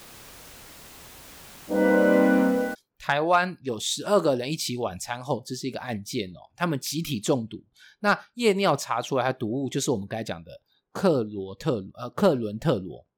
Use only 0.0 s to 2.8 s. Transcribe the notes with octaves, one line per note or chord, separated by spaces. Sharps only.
G3 A#3 C4 D#4 B4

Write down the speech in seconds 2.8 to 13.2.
台湾有十二个人一起晚餐后，这是一个案件哦，他们集体中毒，那夜尿查出来的毒物就是我们刚才讲的克罗特呃克伦特罗。